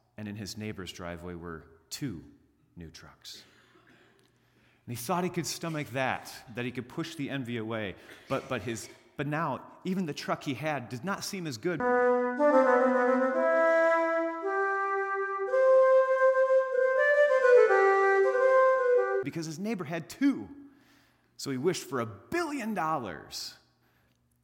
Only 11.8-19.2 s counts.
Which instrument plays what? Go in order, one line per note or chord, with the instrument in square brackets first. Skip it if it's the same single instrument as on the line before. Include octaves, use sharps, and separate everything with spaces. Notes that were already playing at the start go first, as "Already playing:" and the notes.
Already playing: [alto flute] B3
D4
C4
B3
C4
B3
C4
C4
E4
G4
B4
C5
C5
C5
C5
C5
B4
C5
D5
D5
C5
B4
A4
G4
C5
B4
C5
B4
G4